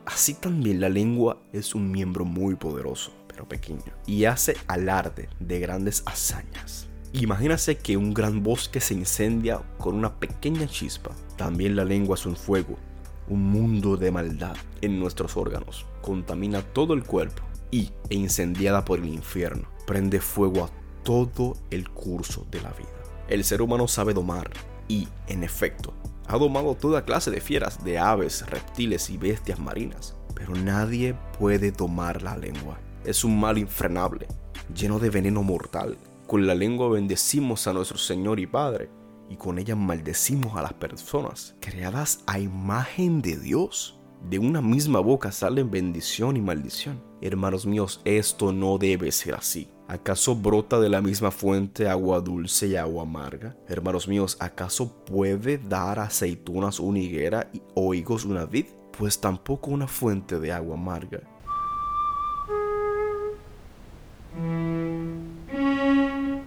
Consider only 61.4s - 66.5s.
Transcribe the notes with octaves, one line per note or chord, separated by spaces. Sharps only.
D6
G#4
E3
C#4